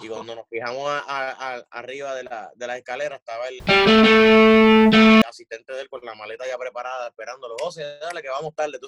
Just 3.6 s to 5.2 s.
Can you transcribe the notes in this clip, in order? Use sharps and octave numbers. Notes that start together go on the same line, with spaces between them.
G3
A3
A3
A3